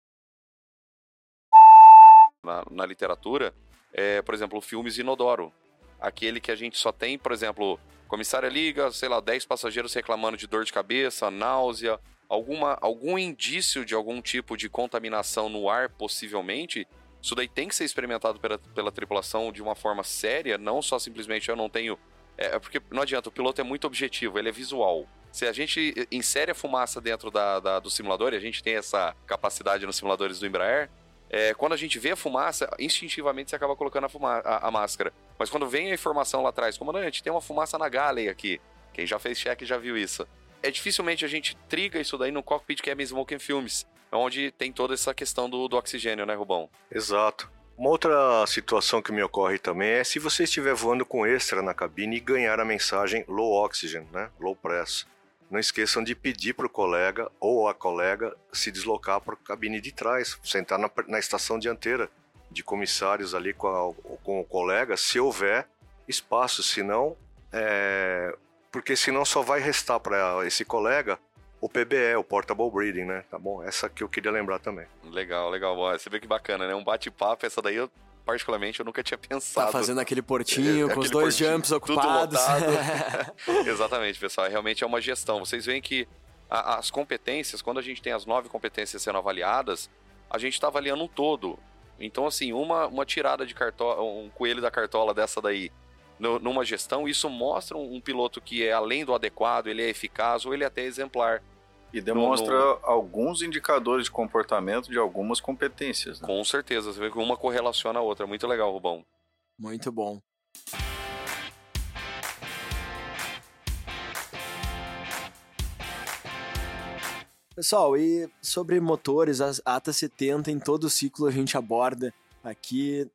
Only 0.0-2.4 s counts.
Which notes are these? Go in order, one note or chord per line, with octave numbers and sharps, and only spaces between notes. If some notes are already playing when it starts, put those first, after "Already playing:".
A5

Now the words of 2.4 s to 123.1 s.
na, na, literatura, é, por exemplo, filmes Inodoro. Aquele que a gente só tem, por exemplo, comissária liga, sei lá, 10 passageiros reclamando de dor de cabeça, náusea, alguma, algum indício de algum tipo de contaminação no ar, possivelmente, isso daí tem que ser experimentado pela, pela tripulação de uma forma séria, não só simplesmente eu não tenho. É, é porque não adianta, o piloto é muito objetivo, ele é visual. Se a gente insere a fumaça dentro da, da do simulador, e a gente tem essa capacidade nos simuladores do Embraer, é, quando a gente vê a fumaça, instintivamente você acaba colocando a, fuma a, a, máscara. Mas quando vem a informação lá atrás, comandante, tem uma fumaça na galley aqui. Quem já fez check já viu isso é dificilmente a gente triga isso daí no cockpit que é Smoking Films, onde tem toda essa questão do, do oxigênio, né, Rubão? Exato. Uma outra situação que me ocorre também é se você estiver voando com extra na cabine e ganhar a mensagem low oxygen, né, low press. Não esqueçam de pedir para o colega ou a colega se deslocar para a cabine de trás, sentar na, na estação dianteira de comissários ali com, a, com o colega, se houver espaço, senão é, porque senão só vai restar para esse colega o PBE, o Portable Breathing, né? Tá bom? Essa que eu queria lembrar também. Legal, legal. Você vê que bacana, né? Um bate-papo, essa daí eu particularmente eu nunca tinha pensado. Tá fazendo aquele portinho é, com os dois portinho, jumps ocupados. Exatamente, pessoal. Realmente é uma gestão. Vocês veem que a, as competências, quando a gente tem as nove competências sendo avaliadas, a gente está avaliando um todo. Então, assim, uma, uma tirada de cartola, um coelho da cartola dessa daí, no, numa gestão, isso mostra um, um, piloto que é além do adequado, ele é eficaz ou ele é até exemplar. E demonstra no, no... alguns indicadores de comportamento de algumas competências. Né? Com certeza, você vê que uma correlaciona a outra. Muito legal, Rubão. Muito bom. Pessoal, e sobre motores, a ATA 70 em todo o ciclo a gente aborda aqui.